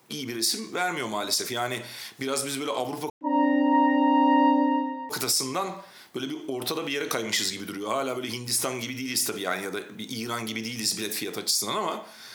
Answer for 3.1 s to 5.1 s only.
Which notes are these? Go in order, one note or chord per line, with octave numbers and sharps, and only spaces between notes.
C4 D4 A#5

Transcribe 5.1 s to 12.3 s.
kıtasından böyle bir ortada bir yere kaymışız gibi duruyor. Hala böyle Hindistan gibi değiliz tabii yani ya da bir İran gibi değiliz bilet fiyat açısından ama